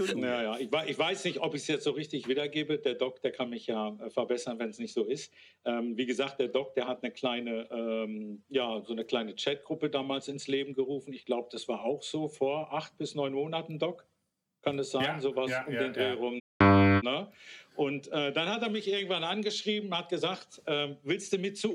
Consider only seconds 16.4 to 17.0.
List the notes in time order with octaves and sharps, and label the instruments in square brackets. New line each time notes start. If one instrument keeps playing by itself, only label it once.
[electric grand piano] G2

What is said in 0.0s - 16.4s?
nur du. Ja, ja. Ich, ich weiß nicht, ob ich es jetzt so richtig wiedergebe. Der Doc, der kann mich ja äh, verbessern, wenn es nicht so ist. Ähm, wie gesagt, der Doc, der hat eine kleine, ähm, ja, so eine kleine Chatgruppe damals ins Leben gerufen. Ich glaube, das war auch so vor acht bis neun Monaten, Doc kann es sein, ja, sowas ja, um ja, den Dreh rum.